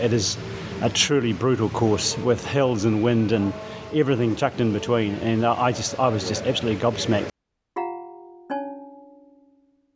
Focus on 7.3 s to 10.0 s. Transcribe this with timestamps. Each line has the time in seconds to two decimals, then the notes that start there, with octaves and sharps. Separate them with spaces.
7.76 F4 G4 F5 F#5 A#5
8.50 C#4 D4 C#5 G#5 A5